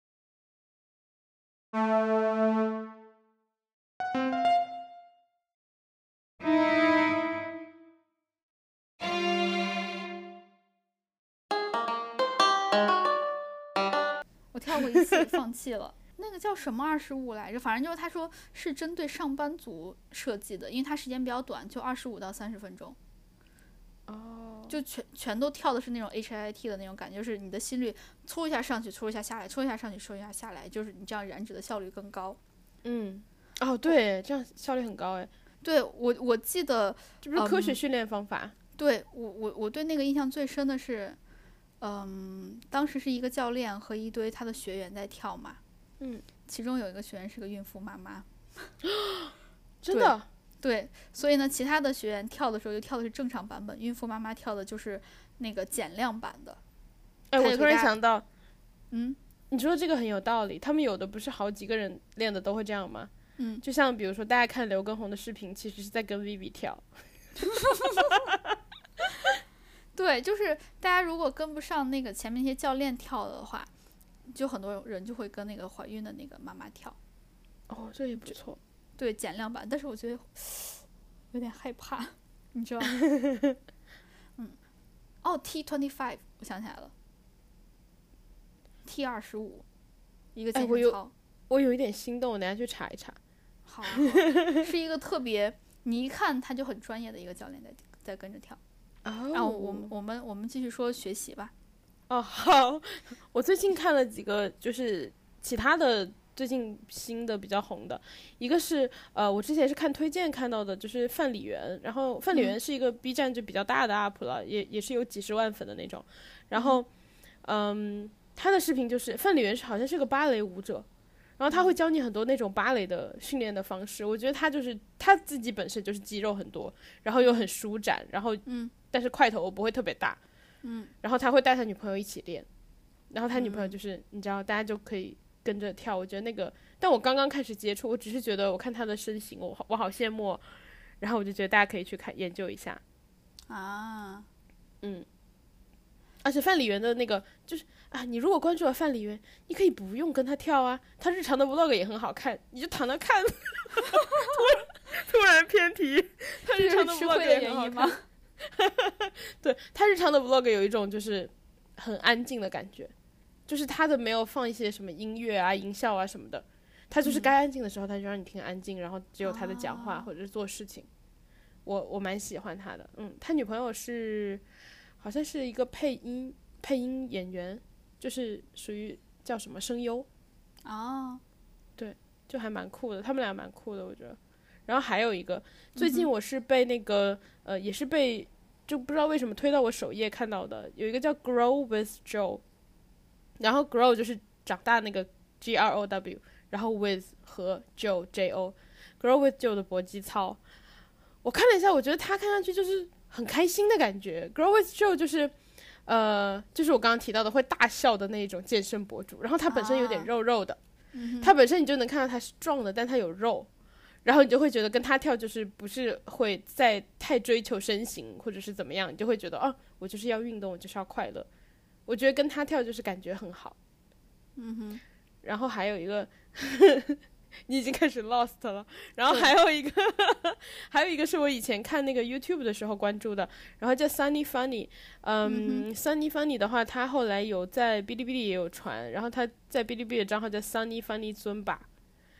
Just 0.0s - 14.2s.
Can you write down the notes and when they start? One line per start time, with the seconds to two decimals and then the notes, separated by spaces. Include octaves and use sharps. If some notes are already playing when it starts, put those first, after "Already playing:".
1.73 A3
4.00 F#5
4.15 C4
4.32 F5
4.45 F5
6.42 D#4 E4
9.01 G3 F4 F5
11.51 G#4
11.74 A#3
11.88 A#3
12.19 C5
12.40 G4
12.72 G#3
12.88 F#4
13.05 D5
13.76 G3
13.93 D4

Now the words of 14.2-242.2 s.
我跳过一次放弃了。那个叫什么二十五来着？反正就是他说是针对上班族设计的，因为它时间比较短，就二十五到三十分钟。哦，就全全都跳的是那种 H I T 的那种感觉，就是你的心率 搓一下上去，搓一下下来，搓一下上去，搓一下下来，就是你这样燃脂的效率更高。嗯，哦，对，这样效率很高哎，对我我记得，这不是科学嗯训练方法。对我我我对那个印象最深的是，嗯，当时是一个教练和一堆他的学员在跳嘛，嗯，其中有一个学员是个孕妇妈妈，真的，对，所以呢，其他的学员跳的时候就跳的是正常版本，孕妇妈妈跳的就是那个减量版的。哎，我突然想到，嗯你说这个很有道理。他们有的不是好几个人练的都会这样吗？嗯，就像比如说，大家看刘畊宏的视频，其实是在跟 Vivi 跳。对，就是大家如果跟不上那个前面那些教练跳的话，就很多人就会跟那个怀孕的那个妈妈跳，哦，这也不错。对减量版。但是我觉得有点害怕，你知道吗？嗯，哦，T twenty five，我想起来了，T 二十五，一个哎我有健身操。我有一点心动，我等下去查一查。好啊，好啊 是一个特别，你一看他就很专业的一个教练在在跟着跳。哦然后我们我们我们继续说学习吧。哦，好，我最近看了几个，就是其他的最近新的比较红的，一个是呃，我之前是看推荐看到的，就是范李媛，然后范李媛是一个 B 站就比较大的 UP 了，也也是有几十万粉的那种，然后嗯，他的视频就是范李媛是好像是个芭蕾舞者。然然后他会教你很多那种芭蕾的训练的方式。我觉得他就是他自己本身就是肌肉很多，然后又很舒展，然后嗯，但是块头不会特别大，嗯，然后他会带他女朋友一起练，然后他女朋友。就是、你知道大家就可以跟着跳。我觉得那个，但我刚刚开始接触，我只是觉得我看他的身形，我好我好羡慕哦，然后我就觉得大家可以去看研究一下。啊，嗯而且范里园的那个就是啊，你如果关注了范里园，你可以不用跟他跳啊，他日常的 vlog 也很好看，你就躺那看。突然突然偏题，他日常的 vlog 也很好看？对他日常的 vlog 有一种就是 很安静的感觉，就是他的没有放一些什么音乐啊、音效啊什么的，他就是该安静的时候他就让你听安静，然后只有他的讲话哦。或者是做事情。我我蛮喜欢他的，嗯，他女朋友是好像是一个配音配音演员，就是属于叫什么声优，哦，对就还蛮酷的，他们俩蛮酷的，我觉得。然后还有一个，最近我是被那个、呃，也是被 就不知道为什么推到我首页看到的，有一个叫 Grow with Joe，然后 Grow 就是长大那个 G R O W，然后 with 和 Joe J O，Grow with Joe 的搏击操，我看了一下，我觉得他看上去就是很开心的感觉。Grow with Joe 就是。呃，就是我刚刚提到的会大笑的那一种健身博主，然后他本身有点啊肉肉的，他本身你就能看到他是壮的，但他有肉，然后你就会觉得跟他跳就是不是会再太追求身形或者是怎么样，你就会觉得哦，我就是要运动，我就是要快乐。我觉得跟他跳就是感觉很好。嗯哼，然后还有一个，你已经开始 lost 了。然后还有一个，还有一个是我以前看那个 YouTube 的时候关注的，然后叫 Sunny Funny。嗯 s u n n y Funny 的话，他后来有在哔哩哔哩也有传，然后他在哔哩哔哩的账号叫 Sunny Funny 尊吧。